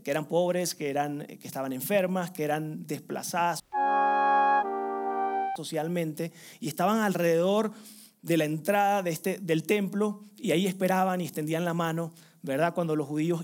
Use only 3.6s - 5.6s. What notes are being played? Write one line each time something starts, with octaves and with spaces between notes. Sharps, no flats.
G#3 C#4 F#4 G#5
A#3 D4 G4
G5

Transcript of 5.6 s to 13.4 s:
socialmente y estaban alrededor de la entrada de este, del templo y ahí esperaban y extendían la mano ¿verdad? Cuando los judíos